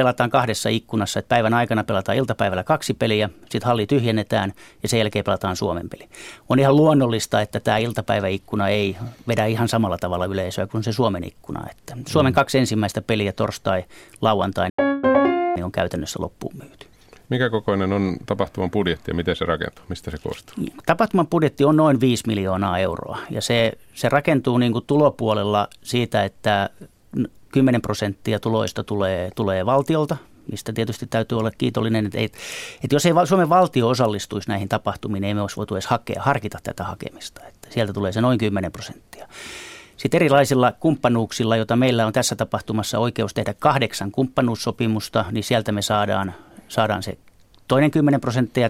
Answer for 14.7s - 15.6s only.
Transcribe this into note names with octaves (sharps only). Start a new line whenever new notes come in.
C#4 C#5
C4 C5
C#4 C#5
F4 F5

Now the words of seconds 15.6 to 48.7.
niin on käytännössä loppuun myyty. Mikä kokoinen on tapahtuman budjetti ja miten se rakentuu? Mistä se koostuu? Tapahtuman budjetti on noin 5 miljoonaa euroa ja se, se rakentuu niin kuin tulopuolella siitä, että 10 prosenttia tuloista tulee, tulee valtiolta, mistä tietysti täytyy olla kiitollinen, että, että, että jos ei Suomen valtio osallistuisi näihin tapahtumiin, niin emme olisi voitu edes hakea, harkita tätä hakemista. Että sieltä tulee se noin 10 prosenttia. Sitten erilaisilla kumppanuuksilla, joita meillä on tässä tapahtumassa oikeus tehdä kahdeksan kumppanuussopimusta, niin sieltä me saadaan, saadaan se toinen 10 prosenttia.